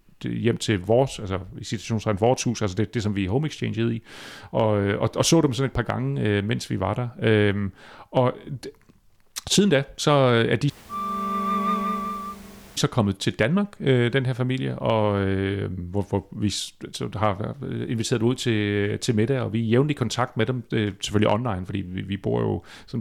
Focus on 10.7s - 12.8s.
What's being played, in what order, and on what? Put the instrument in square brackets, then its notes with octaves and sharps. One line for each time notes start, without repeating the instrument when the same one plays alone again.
[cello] G3 A3 [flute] D6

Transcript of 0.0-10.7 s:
hjem til vores, altså i situationsregn vores hus, altså det, det som vi home exchange i, og, øh, og, og så dem sådan et par gange, øh, mens vi var der. Øh, og Siden da, så er de